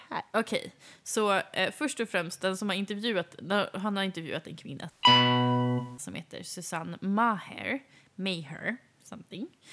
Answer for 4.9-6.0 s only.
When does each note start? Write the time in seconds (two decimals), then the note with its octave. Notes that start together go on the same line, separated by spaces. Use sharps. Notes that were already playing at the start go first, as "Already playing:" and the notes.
5.05 B2 B5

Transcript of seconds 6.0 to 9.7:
som heter Susanne Maher, Maher something.